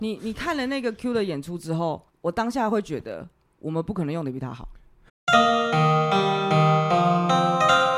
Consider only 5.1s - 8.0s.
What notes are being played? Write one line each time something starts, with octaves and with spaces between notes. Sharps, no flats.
F5
A#3 D#5
D#3
G3
D#3
F3
C4
D#5
C4 F5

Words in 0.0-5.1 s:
你你看了那个 Q 的演出之后，我当下会觉得 我们不可能用的比他好。